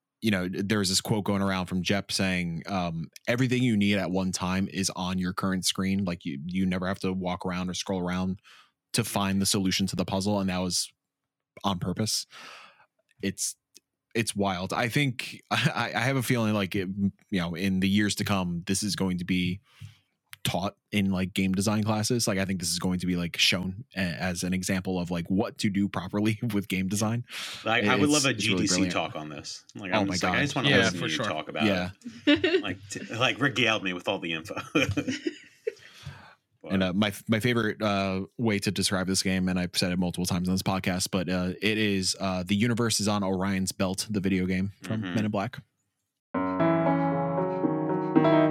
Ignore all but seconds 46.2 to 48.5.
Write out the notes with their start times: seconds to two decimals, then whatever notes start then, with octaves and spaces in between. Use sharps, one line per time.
46.34 F#2
46.60 E3 E4
46.86 E3 C#4
47.12 C#3
47.38 F#3
47.63 D#3
47.89 F#3
48.16 D#3
48.24 E4
48.32 D#4